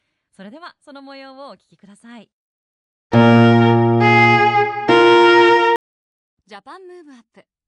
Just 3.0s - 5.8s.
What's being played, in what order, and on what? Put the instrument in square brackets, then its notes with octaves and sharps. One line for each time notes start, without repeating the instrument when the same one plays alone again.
[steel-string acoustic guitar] A#2 [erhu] A#4
[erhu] G#4
[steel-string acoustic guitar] F4 [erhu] A#4